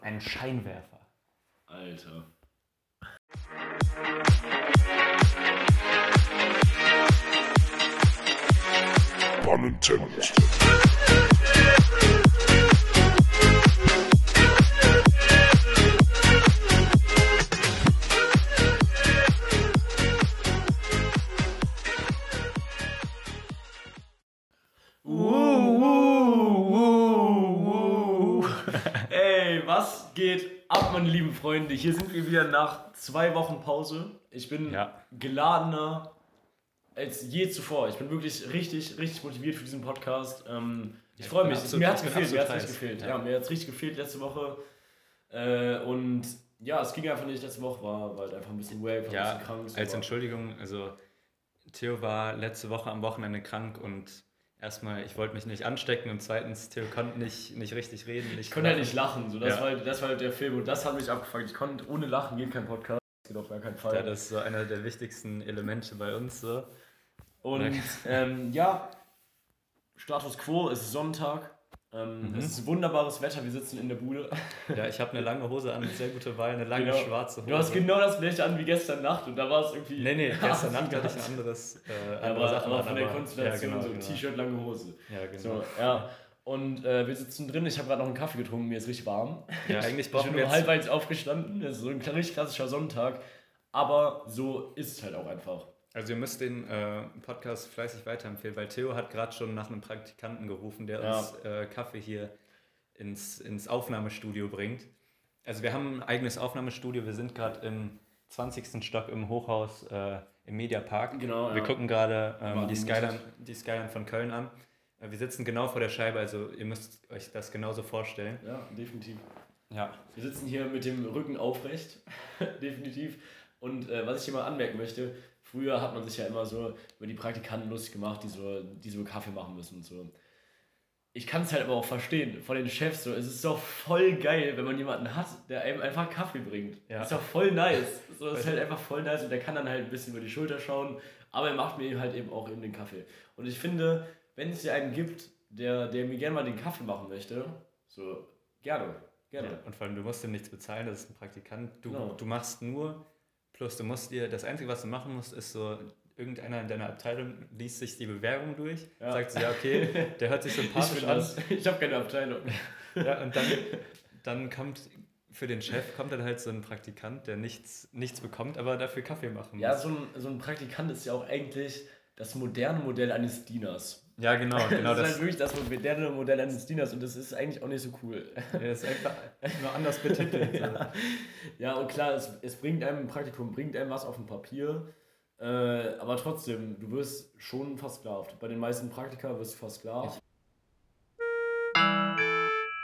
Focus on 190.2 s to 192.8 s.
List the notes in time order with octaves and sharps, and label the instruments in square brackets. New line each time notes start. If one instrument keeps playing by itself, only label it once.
[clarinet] A#4
[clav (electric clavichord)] E3 F5 [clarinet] G3 [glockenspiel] E6 E7 F#7
[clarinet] A4 [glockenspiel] G#6 D7